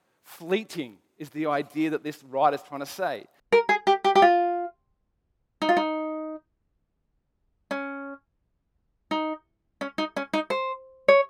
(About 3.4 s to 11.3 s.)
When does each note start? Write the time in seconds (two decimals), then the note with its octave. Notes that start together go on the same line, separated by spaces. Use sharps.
3.52 A#4
3.69 G#4
3.87 G4
4.04 G4
4.15 G4
4.22 F4
5.62 D#4
5.69 F4
5.77 D#4
7.71 C#4
9.11 D#4
9.81 C#4
9.98 D#4
10.16 C#4
10.33 D#4
10.50 C5
11.08 C#5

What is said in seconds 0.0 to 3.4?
fleeting is the idea that this writer's trying to say.